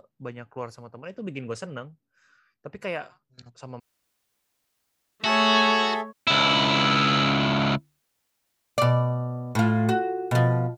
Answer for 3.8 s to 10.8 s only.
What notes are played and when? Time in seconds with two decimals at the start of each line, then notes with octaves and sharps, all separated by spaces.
5.24 A3 F#4 G#4 A4 C#5 E5
6.27 C#2 E4
8.78 B2 D5
9.55 A2 F4
9.89 F#4
10.31 B2 F3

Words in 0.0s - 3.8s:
banyak keluar sama teman itu bikin gue seneng tapi kayak Hmm. sama